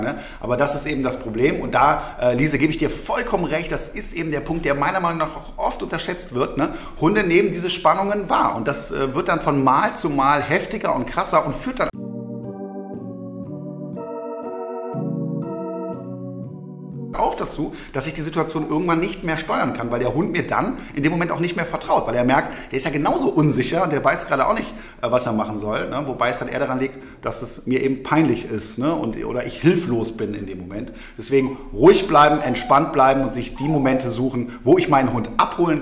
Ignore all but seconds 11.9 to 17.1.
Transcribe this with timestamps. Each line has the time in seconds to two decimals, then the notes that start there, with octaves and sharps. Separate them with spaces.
11.93 B2 G3 A#3 D4
12.43 G3 B3 D4 G4
12.94 A#2 F#3 C#4
13.43 D3 F#3 B3 D4
13.93 B3 D4 A#4 E5
14.43 B3 F#4 A#4 E5
14.93 C#3 E3 G3 A#3 C#4
15.42 F#3 B3 E4 A#4 E5
15.93 B2 F#3 C#4
16.43 D3 F#3 B3
16.92 C#3 F#3 A#3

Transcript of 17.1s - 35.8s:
auch dazu, dass ich die Situation irgendwann nicht mehr steuern kann, weil der Hund mir dann in dem Moment auch nicht mehr vertraut, weil er merkt, der ist ja genauso unsicher und der weiß gerade auch nicht, äh, was er machen soll. Ne? Wobei es dann eher daran liegt, dass es mir eben peinlich ist ne? und, oder ich hilflos bin in dem Moment. Deswegen ruhig bleiben, entspannt bleiben und sich die Momente suchen, wo ich meinen Hund abholen